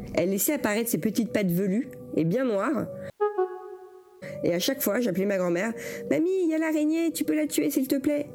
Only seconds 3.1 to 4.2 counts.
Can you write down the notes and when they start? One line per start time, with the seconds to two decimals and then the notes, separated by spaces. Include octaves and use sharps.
3.21 G#4
3.38 F#4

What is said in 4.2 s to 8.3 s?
Et à chaque fois, j'appelais ma grand-mère, Mamie, il y a l'araignée, tu peux la tuer s'il te plaît.